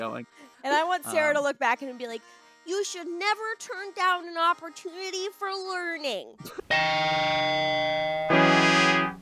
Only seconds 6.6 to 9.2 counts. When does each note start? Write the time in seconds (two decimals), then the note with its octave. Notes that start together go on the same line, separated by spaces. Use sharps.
6.71 D#5 G5 A#6 E7
8.30 E3 F#3 B3 C#4 G4 G#4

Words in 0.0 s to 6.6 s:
going And I want Sarah to Um, look back and be like, "You should never turn down an opportunity for learning."